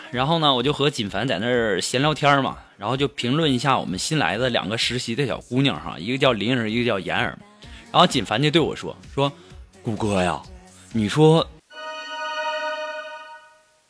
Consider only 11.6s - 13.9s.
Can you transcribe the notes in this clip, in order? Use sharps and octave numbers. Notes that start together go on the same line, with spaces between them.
D#5 A#5 F#6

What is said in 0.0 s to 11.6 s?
然后呢，我就和锦凡在那儿闲聊天嘛，然后就评论一下我们新来的两个实习的小姑娘哈，一个叫林儿，一个叫妍儿。然后锦凡就对我说：“说，谷哥呀，你说